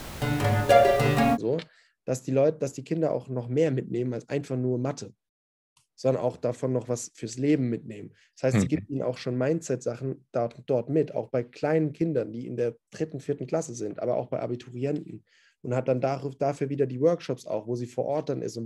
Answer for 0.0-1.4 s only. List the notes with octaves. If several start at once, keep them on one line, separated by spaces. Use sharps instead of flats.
D3
G#2 D4
C#5 D5 F5
G4
D3
A#3 C#4